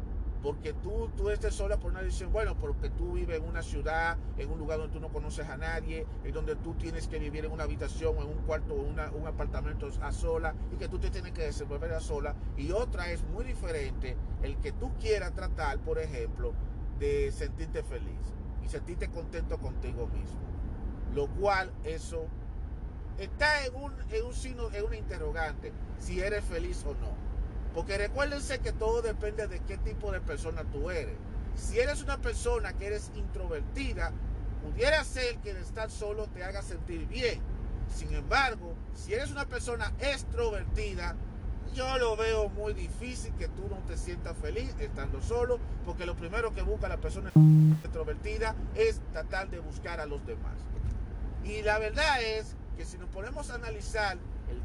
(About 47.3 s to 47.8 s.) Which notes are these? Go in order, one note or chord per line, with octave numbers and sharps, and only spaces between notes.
D#3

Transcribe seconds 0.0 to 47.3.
porque tú, tú estés sola por una decisión, bueno, porque tú vives en una ciudad, en un lugar donde tú no conoces a nadie, en donde tú tienes que vivir en una habitación, en un cuarto, o un apartamento a sola, y que tú te tienes que desenvolver a sola. Y otra es muy diferente, el que tú quieras tratar, por ejemplo, de sentirte feliz y sentirte contento contigo mismo. Lo cual eso está en un, en un signo, en una interrogante, si eres feliz o no. Porque recuérdense que todo depende de qué tipo de persona tú eres. Si eres una persona que eres introvertida, pudiera ser que el estar solo te haga sentir bien. Sin embargo, si eres una persona extrovertida, yo lo veo muy difícil que tú no te sientas feliz estando solo, porque lo primero que busca la persona